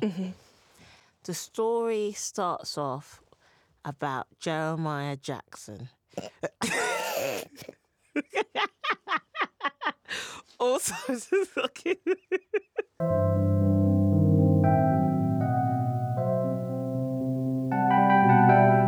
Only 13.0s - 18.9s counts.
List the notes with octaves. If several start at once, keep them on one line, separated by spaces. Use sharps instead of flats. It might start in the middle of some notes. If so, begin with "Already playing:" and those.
Already playing: E3 C5 E5
G2
G2
G2
C4
D#3
C4
A2 E5 G5
F#3
A2
B2 D#5 F#5
B2
B2
F#3 C5 E5
C4
C4
C3
C3
C3
G3 F#5 A5
G5 B5
G3
G5 B5
B2
F#5 A5
G3 E5 G5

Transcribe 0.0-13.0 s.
Mm-hmm. The story starts off about Jeremiah Jackson. also, fucking.